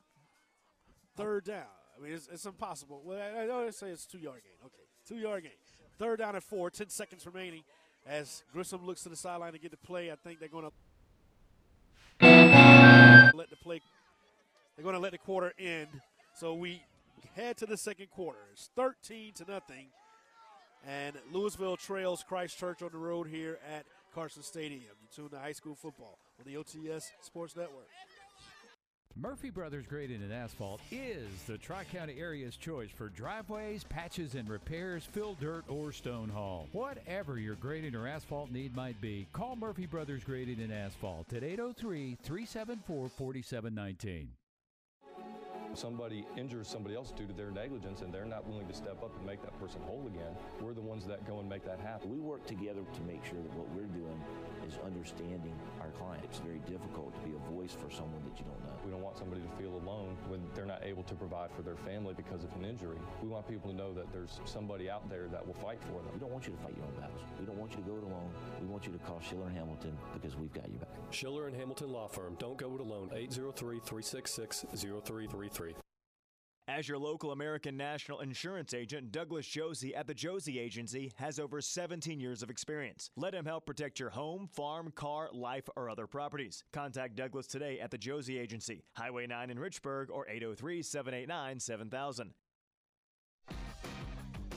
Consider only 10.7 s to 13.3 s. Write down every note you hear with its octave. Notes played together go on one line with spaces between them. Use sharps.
F3 B3 E4 E7
B2 C#4 F4
G6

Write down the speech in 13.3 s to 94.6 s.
let the play. They're going to let the quarter end. So we head to the second quarter. It's 13 to nothing, and Lewisville trails Christ Church on the road here at Carson Stadium. You tune to high school football on the OTS Sports Network. Murphy Brothers Grading and Asphalt is the Tri County area's choice for driveways, patches, and repairs, fill dirt, or stone haul. Whatever your grading or asphalt need might be, call Murphy Brothers Grading and Asphalt at 803 374 4719 somebody injures somebody else due to their negligence and they're not willing to step up and make that person whole again, we're the ones that go and make that happen. We work together to make sure that what we're doing is understanding our client. It's very difficult to be a voice for someone that you don't know. We don't want somebody to feel alone when they're not able to provide for their family because of an injury. We want people to know that there's somebody out there that will fight for them. We don't want you to fight your own battles. We don't want you to go it alone. We want you to call Schiller and Hamilton because we've got you back. Schiller and Hamilton Law Firm. Don't go it alone. 803 366 0333. As your local American National Insurance agent, Douglas Josie at the Josie Agency has over 17 years of experience. Let him help protect your home, farm, car, life, or other properties. Contact Douglas today at the Josie Agency, Highway 9 in Richburg, or 803 789 7000.